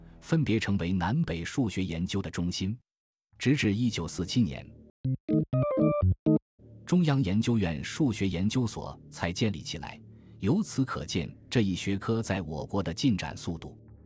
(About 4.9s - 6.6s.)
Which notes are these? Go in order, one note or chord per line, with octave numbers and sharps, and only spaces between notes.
C3
D#3 A3 D#4
C3 D#5
D5
C5
D#3 A3 D#4 D5
F#2
D#3 A3 D#4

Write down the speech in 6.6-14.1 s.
中央研究院数学研究所才建立起来。由此可见，这一学科在我国的进展速度。